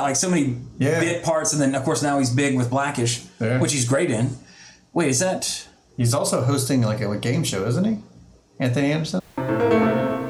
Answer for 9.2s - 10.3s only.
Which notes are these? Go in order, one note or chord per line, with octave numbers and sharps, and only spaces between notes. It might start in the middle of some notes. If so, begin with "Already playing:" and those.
C3
A2
A#3
A3
C3